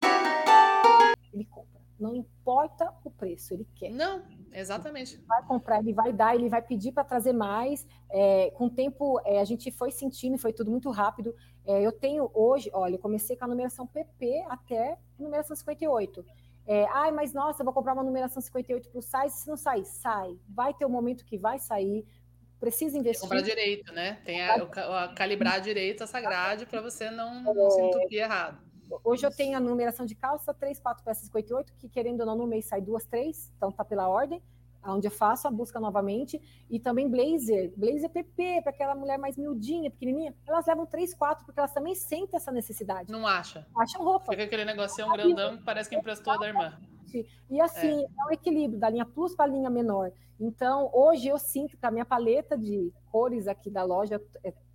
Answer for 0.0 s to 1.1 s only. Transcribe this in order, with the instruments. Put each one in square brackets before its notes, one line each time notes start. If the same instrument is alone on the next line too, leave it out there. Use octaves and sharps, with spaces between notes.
[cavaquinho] E4 F#4 G4 C#5
D#4
G4 A4 F#5 A5
A#4
G#4